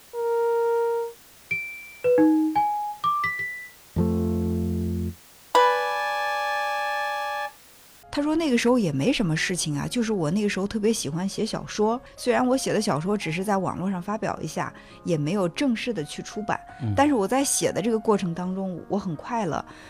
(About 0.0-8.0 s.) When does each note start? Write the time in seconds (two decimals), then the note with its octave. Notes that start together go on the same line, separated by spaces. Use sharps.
0.15 A#4
1.51 D7
2.04 B4
2.18 D#4
2.56 G#5
3.04 D6
3.24 B6
3.39 B6
3.96 F2 F3 A3
5.55 B4 D5 G#5 A5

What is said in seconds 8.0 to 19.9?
他说那个时候也没什么事情啊，就是我那个时候特别喜欢写小说，虽然我写的小说只是在网络上发表一下，也没有正式的去出版，但是我在写的这个过程当中，我很快乐，